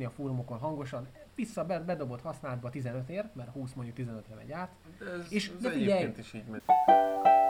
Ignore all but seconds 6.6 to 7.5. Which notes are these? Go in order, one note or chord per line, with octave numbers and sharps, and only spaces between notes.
F#5 A5
D4 G4 B4 E5 G5
E5 G5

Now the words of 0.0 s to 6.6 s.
a fórumokon hangosan, vissza be- bedobott használatba 15 ért, mert 20 mondjuk 15-re megy át, De ez, És ez de figyelj, is így megy.